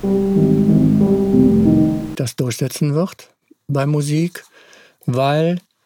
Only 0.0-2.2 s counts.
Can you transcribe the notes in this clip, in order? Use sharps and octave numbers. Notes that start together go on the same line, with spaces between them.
G3
G#1
G#1
G3
F1
D#3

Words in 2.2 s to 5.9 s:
das durchsetzen wird bei Musik, weil